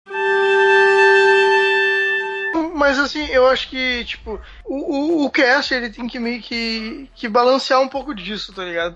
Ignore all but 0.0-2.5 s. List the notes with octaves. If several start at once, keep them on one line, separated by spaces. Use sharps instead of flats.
G4 A5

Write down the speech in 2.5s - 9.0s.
Não, mas assim, eu acho que, tipo, o, o, o cast ele tem que meio que, que balancear um pouco disso, tá ligado?